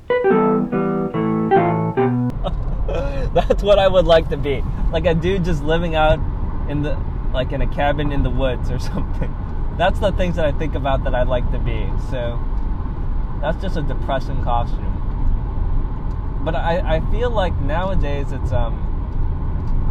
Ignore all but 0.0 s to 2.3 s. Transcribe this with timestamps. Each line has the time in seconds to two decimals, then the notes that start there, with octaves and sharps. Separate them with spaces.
0.10 B4
0.24 G4
0.30 E3 G3 B3 A4
0.72 E3 G3 B3
1.14 A2 E3 A3
1.51 G4
1.55 A2 E3 A3 F4
1.97 B2 B3 G4